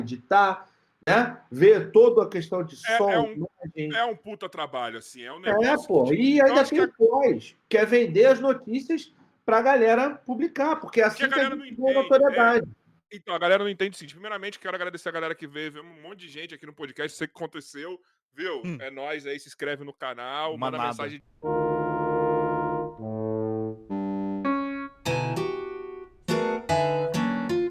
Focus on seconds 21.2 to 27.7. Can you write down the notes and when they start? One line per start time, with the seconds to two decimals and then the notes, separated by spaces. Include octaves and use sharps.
21.44 D2 D#3 F4 A#4
23.00 A2
23.90 G2
24.45 C#4
25.05 B2 D3 D#4 E4 G#5 A5
25.36 F#4 G4
26.28 A3 B3 D4 F#4 G#4 A#4
26.69 D3 D4 D#4 B4 E5 G#5
27.14 F#3 A#3 C#4 D4
27.49 F4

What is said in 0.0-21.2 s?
editar, né? Ver toda a questão de É- som, é um- imagem. É um puta trabalho, assim. É um É, negócio. pô. que, E ainda tem que pós, que é vender as notícias pra galera publicar, porque é assim a que a galera gente não ganha entende, notoriedade. Então, a galera não entende o seguinte. Primeiramente, quero agradecer a galera que veio, veio um monte de gente aqui no podcast, sei que aconteceu, viu? Hum. É nóis aí, se inscreve no canal, manda mensagem